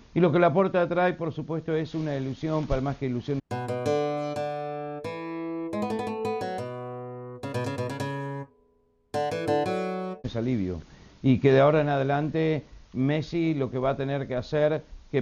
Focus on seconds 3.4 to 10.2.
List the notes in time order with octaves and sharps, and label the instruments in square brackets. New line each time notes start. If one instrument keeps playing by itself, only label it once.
[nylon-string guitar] B2
B2
D3
D3
E3
G#3
B3
A3
B3
A3
B3
F#3
B2
C#3
B2
C#3
B2
C#3
C#3
D3
E3
D3
F#3